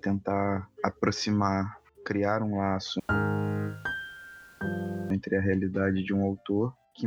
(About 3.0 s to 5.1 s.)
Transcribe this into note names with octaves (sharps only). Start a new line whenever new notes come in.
G#2 D#3 F6
G6
G2 F3 G6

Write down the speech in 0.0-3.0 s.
tentar aproximar criar um laço